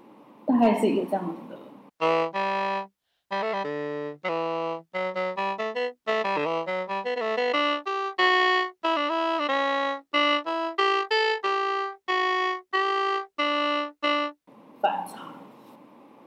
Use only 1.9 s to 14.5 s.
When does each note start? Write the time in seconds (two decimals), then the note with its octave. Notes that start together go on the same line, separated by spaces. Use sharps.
2.02 E3
2.34 G3
3.31 G3
3.42 A3
3.53 G3
3.64 D3
4.25 F#3
4.29 E3
4.94 F#3
5.16 F#3
5.37 G3
5.59 A3
5.75 B3
6.08 A3
6.24 G3
6.37 D3
6.46 E3
6.67 F#3
6.89 G3
7.05 B3
7.16 B3
7.21 A3
7.37 B3
7.53 D4
7.86 G4
8.18 F#4
8.84 E4
8.97 D4
9.09 E4
9.39 D4
9.49 C#4
10.14 D4
10.46 E4
10.79 G4
11.11 A4
11.44 G4
12.08 F#4
12.73 G4
13.39 D4
14.03 D4